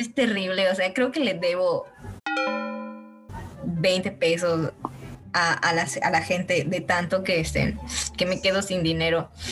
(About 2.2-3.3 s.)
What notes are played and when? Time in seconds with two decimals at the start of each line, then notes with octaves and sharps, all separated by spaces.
2.26 D#4
2.37 C5
2.47 A3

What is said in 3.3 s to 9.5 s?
20 pesos a, la, gente de tanto que, estén, que me quedo sin dinero.